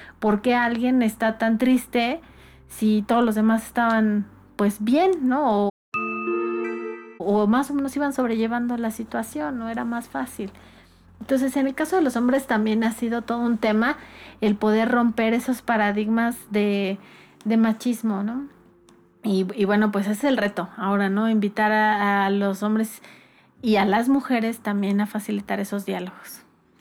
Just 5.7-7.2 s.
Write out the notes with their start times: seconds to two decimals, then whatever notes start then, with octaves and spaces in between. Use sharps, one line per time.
5.94 A3 F4 D#6 E7
6.27 A#3 F4 A4
6.64 G6 B6 D7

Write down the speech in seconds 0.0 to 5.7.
por qué alguien está tan triste si todos los demás estaban pues bien, ¿no?